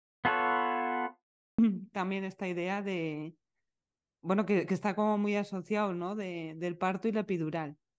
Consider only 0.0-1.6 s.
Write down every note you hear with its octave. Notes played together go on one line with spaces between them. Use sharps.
B3 F4 A4 B4 C#5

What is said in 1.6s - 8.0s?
también esta idea de, bueno, que, está como muy asociado, ¿no? De, del parto y la epidural,